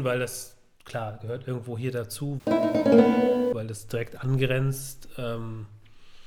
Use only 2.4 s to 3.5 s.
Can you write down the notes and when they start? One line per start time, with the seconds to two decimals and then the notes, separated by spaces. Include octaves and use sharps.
2.47 D#4
2.51 E4
2.63 D#4
2.75 D#4
2.86 C#4
2.92 A#3
2.98 B3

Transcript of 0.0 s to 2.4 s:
weil das, klar, gehört irgendwo hier dazu,